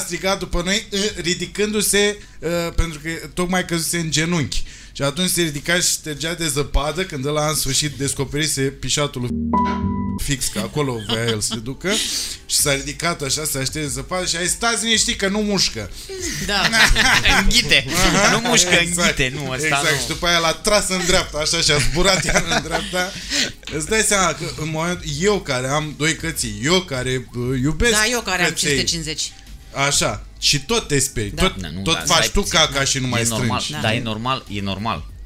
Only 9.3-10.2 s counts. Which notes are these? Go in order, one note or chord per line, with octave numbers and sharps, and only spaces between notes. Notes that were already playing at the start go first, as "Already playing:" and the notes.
Already playing: D#2 G3
G3 B5
G1